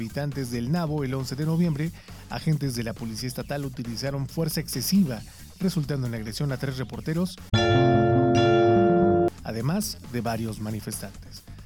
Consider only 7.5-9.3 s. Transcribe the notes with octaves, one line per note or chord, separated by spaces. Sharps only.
A2 A3 F4 A4 D5 F5
C3 C4
A2 A3
C3 C4
A2 A3 F4 A4 D5 F5
G3
F3
G2 G3